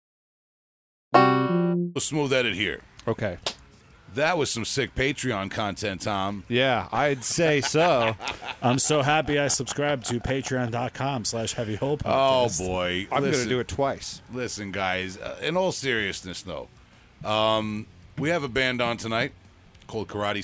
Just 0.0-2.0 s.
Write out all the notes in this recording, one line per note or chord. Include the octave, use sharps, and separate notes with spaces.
C3 G3 F#4
F3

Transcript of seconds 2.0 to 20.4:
a smooth edit here. Okay. That was some sick Patreon content, Tom. Yeah, I'd say so. I'm so happy I subscribed to patreon.com slash heavy hole Oh boy, I'm going to do it twice. Listen, guys. Uh, in all seriousness, though, um, we have a band on tonight called Karate